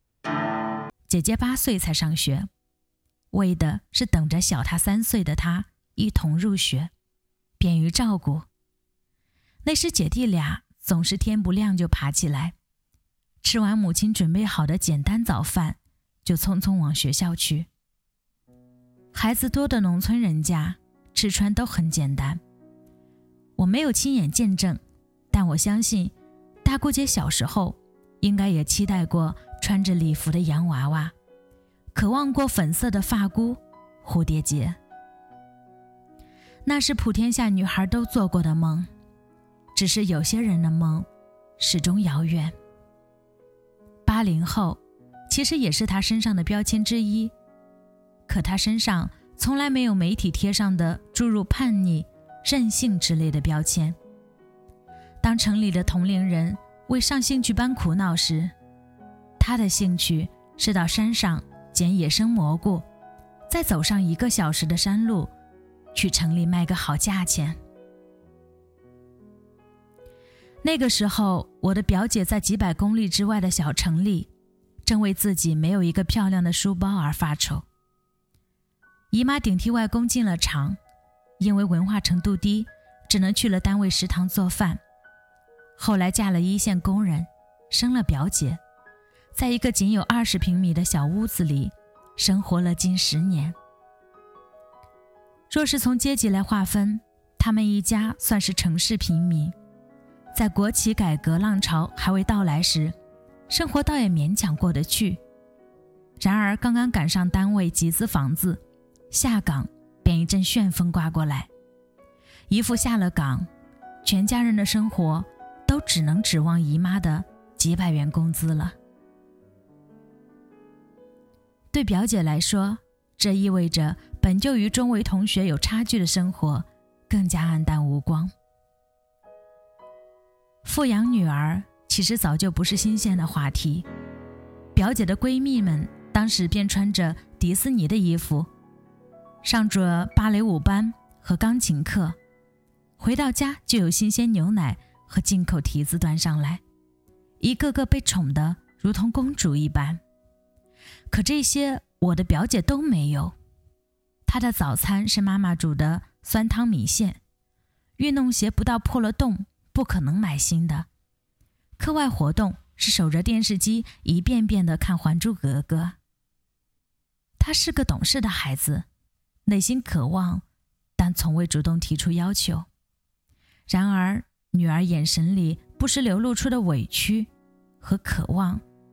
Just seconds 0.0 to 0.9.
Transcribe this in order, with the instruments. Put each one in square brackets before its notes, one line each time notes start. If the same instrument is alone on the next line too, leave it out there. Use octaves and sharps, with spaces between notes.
[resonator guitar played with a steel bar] E2 A2 D3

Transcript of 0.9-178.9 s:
姐姐八岁才上学，为的是等着小她三岁的她一同入学，便于照顾。那时姐弟俩总是天不亮就爬起来，吃完母亲准备好的简单早饭，就匆匆往学校去。孩子多的农村人家，吃穿都很简单。我没有亲眼见证，但我相信，大姑姐小时候应该也期待过。穿着礼服的洋娃娃，渴望过粉色的发箍、蝴蝶结，那是普天下女孩都做过的梦。只是有些人的梦始终遥远。八零后其实也是她身上的标签之一，可她身上从来没有媒体贴上的诸如叛逆、任性之类的标签。当城里的同龄人为上兴趣班苦恼时，他的兴趣是到山上捡野生蘑菇，再走上一个小时的山路，去城里卖个好价钱。那个时候，我的表姐在几百公里之外的小城里，正为自己没有一个漂亮的书包而发愁。姨妈顶替外公进了厂，因为文化程度低，只能去了单位食堂做饭。后来嫁了一线工人，生了表姐。在一个仅有二十平米的小屋子里，生活了近十年。若是从阶级来划分，他们一家算是城市平民。在国企改革浪潮还未到来时，生活倒也勉强过得去。然而，刚刚赶上单位集资房子，下岗便一阵旋风刮过来，姨父下了岗，全家人的生活都只能指望姨妈的几百元工资了。对表姐来说，这意味着本就与周围同学有差距的生活更加黯淡无光。富养女儿其实早就不是新鲜的话题，表姐的闺蜜们当时便穿着迪士尼的衣服，上着芭蕾舞班和钢琴课，回到家就有新鲜牛奶和进口提子端上来，一个个被宠得如同公主一般。可这些我的表姐都没有，她的早餐是妈妈煮的酸汤米线，运动鞋不到破了洞不可能买新的，课外活动是守着电视机一遍遍的看《还珠格格》。她是个懂事的孩子，内心渴望，但从未主动提出要求。然而女儿眼神里不时流露出的委屈和渴望，